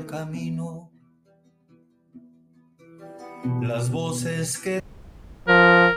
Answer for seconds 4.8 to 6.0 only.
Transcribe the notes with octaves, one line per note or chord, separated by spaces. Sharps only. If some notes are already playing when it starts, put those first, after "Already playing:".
F3 A#4